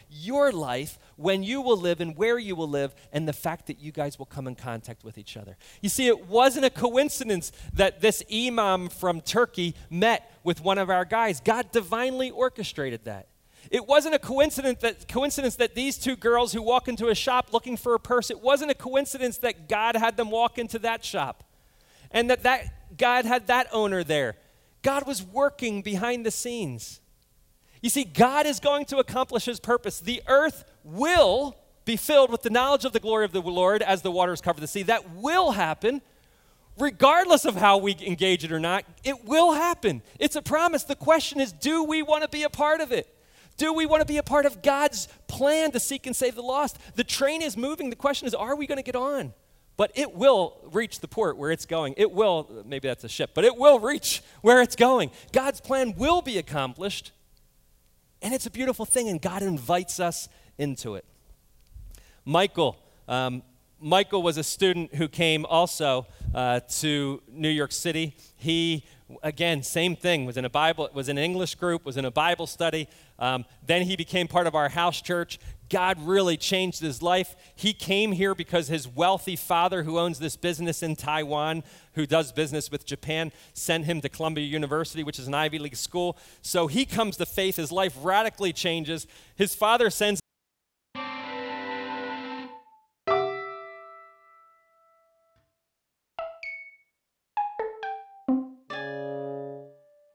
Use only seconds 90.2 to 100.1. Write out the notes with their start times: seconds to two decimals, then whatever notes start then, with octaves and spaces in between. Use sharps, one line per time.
90.96 C4 C#4 C#5 D5 A5 D6
91.23 G2 B4
93.07 G4 E5 F#5 D6
96.19 E5
96.43 C#7
97.37 G#5
97.59 A4
97.83 G5
98.28 C4
98.70 C#3 D5 G#5